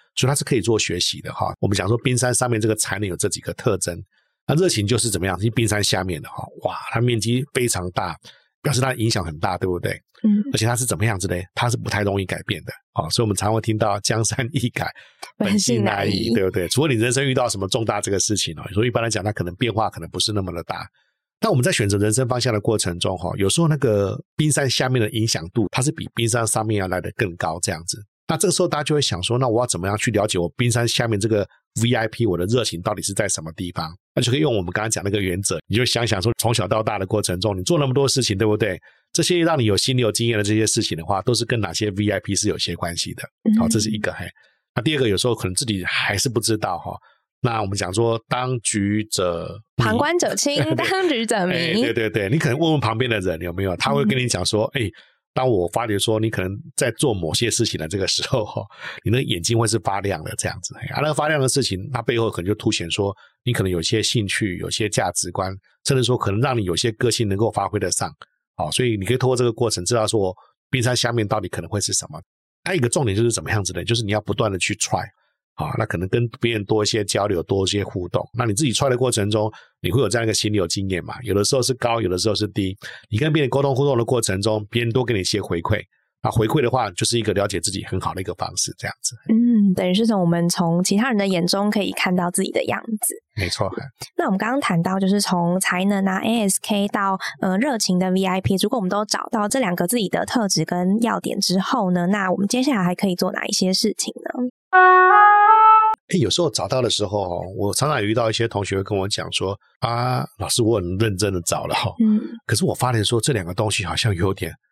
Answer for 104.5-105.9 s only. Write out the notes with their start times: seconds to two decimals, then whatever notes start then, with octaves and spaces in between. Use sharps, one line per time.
104.73 F#4
105.11 G#4
105.47 A4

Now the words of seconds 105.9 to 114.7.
哎，有时候找到的时候，我常常遇到一些同学会跟我讲说：“啊，老师，我很认真的找了哈，嗯，可是我发现说这两个东西好像有点